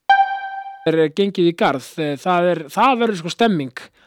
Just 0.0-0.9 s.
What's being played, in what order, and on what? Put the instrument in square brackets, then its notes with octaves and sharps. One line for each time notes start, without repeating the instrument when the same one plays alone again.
[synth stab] G5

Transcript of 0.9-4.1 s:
er gengið í garð. Það, er, það verður sko stemming